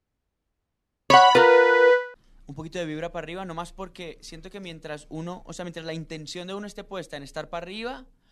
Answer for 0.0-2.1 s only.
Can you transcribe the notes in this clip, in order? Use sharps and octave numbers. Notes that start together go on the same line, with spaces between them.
C#5 F#5 B5
F4 A#4 B4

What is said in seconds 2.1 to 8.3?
un poquito de vibra para arriba, nomás porque siento que mientras uno, o sea, mientras la intención de uno esté puesta en estar para arriba,